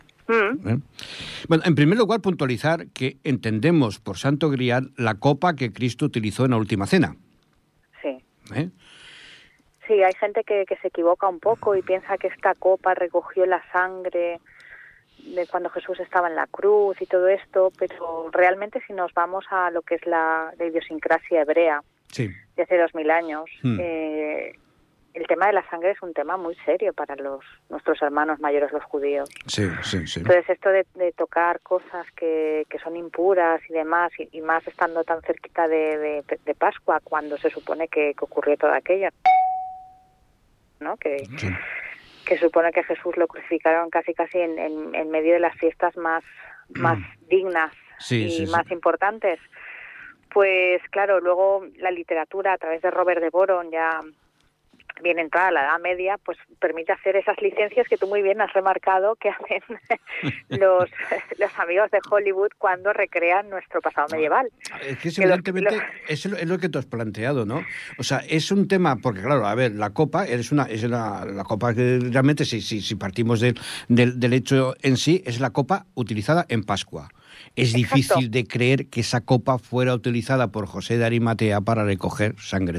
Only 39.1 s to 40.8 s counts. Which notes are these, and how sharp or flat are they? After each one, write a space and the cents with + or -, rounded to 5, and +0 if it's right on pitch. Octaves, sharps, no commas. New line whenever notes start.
F#5 +20